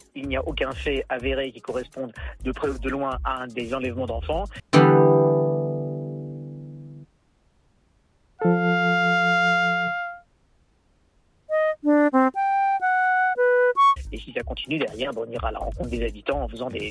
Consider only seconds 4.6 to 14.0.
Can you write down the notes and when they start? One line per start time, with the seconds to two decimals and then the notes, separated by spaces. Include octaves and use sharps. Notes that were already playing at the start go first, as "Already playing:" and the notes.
4.73 D3 E3 G3 B3 G4
8.42 F3 A4 F5
11.50 D#5
11.84 D4
12.13 C4
12.35 G5
12.81 F#5
13.37 B4
13.76 C#6